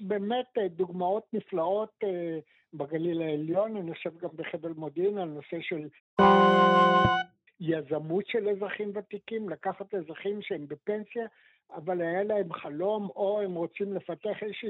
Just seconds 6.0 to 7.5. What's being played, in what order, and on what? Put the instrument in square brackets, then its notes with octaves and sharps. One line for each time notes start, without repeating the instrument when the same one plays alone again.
[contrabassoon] F3 [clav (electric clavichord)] G3 G5 [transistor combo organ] F#5 [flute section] C6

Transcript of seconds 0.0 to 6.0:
באמת אה, דוגמאות נפלאות אה, בגליל העליון, אני חושב גם בחבל מודיעין, על נושא של